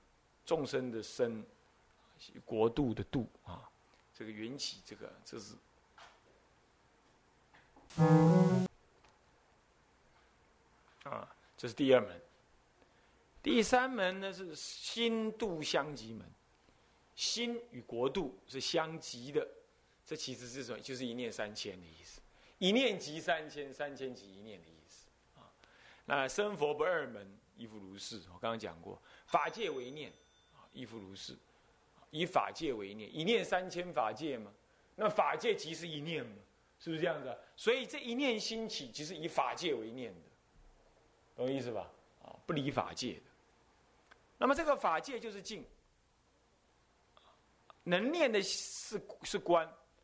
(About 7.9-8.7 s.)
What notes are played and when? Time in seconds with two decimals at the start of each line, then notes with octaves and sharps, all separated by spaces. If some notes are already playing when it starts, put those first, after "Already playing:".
7.98 D#3 E3
8.29 F#3
8.51 C3